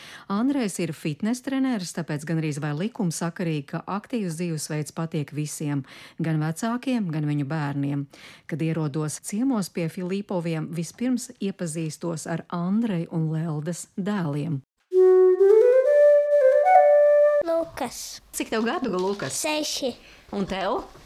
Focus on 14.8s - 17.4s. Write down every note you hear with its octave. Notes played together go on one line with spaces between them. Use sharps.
F#4
G4
A4
B4
C5
D5
D5
C5
D5
F#5
D5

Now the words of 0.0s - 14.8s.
Andrēs ir fitnes treneris, tāpēc gan arī vai likuma sakarīgi, ka aktīvs dzīvesveids patiek visiem, gan vecākiem, gan viņu bērniem. Kad ierodos ciemos pie Filipoviem, vispirms iepazīstos ar Andreju un Leldas dēliem.